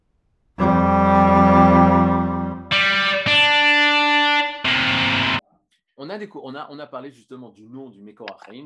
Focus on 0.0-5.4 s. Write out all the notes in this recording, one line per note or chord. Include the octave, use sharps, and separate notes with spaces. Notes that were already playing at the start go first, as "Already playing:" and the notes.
F2 G3
G3
D4
C3 A#3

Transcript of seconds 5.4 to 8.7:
on, a des, co- on, a, on a parlé justement du nom du Mekor Achaim,